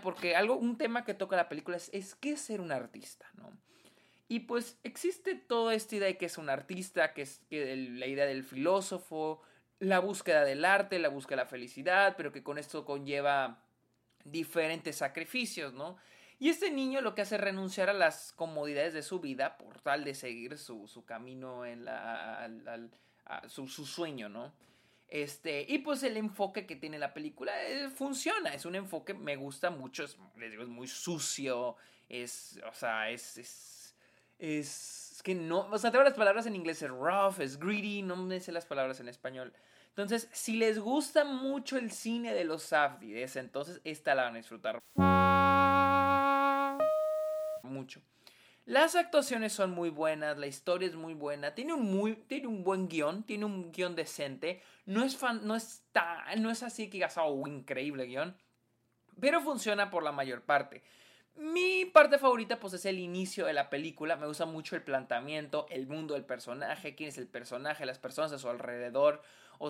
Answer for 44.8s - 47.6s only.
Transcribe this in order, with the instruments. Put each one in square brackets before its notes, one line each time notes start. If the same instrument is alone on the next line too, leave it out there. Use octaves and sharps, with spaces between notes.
[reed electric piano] F#2 [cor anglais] C#4
[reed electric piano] D#5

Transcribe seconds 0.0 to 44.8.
porque algo, un tema que toca la película es, es qué es ser un artista, ¿no? Y pues existe toda esta idea de que es un artista, que es que la idea del filósofo, la búsqueda del arte, la búsqueda de la felicidad, pero que con esto conlleva diferentes sacrificios, ¿no? Y este niño lo que hace es renunciar a las comodidades de su vida por tal de seguir su, su camino en la, su, su, sueño, ¿no? Este, y pues el enfoque que tiene la película eh, funciona, es un enfoque, me gusta mucho, es, les digo, es muy sucio, es, o sea, es, es, es, que no, o sea, tengo las palabras en inglés, es rough, es greedy, no me sé las palabras en español. Entonces, si les gusta mucho el cine de los Safdies, entonces esta la van a disfrutar